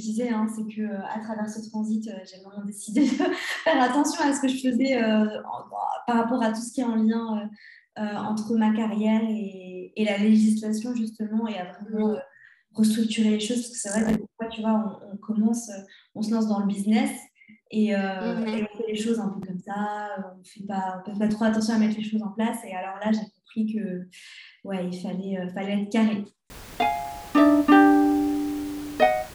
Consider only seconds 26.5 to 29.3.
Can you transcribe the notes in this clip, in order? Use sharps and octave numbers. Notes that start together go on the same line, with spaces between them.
F5 G#5
D4 D#4 D5 E5
D4 G4
D#5 F#5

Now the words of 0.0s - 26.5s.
disais, hein, c'est que euh, à travers ce transit, euh, j'ai vraiment décidé de faire attention à ce que je faisais euh, par rapport à tout ce qui est en lien entre ma carrière et, la législation, justement, et à vraiment restructurer les choses. Parce que c'est vrai que parfois, tu vois, on, commence, on se lance dans le business et, mm-hmm. on fait les choses un peu comme ça, on ne fait pas, on fait pas trop attention à mettre les choses en place. Et alors là, j'ai compris que, ouais, il fallait, fallait être carré.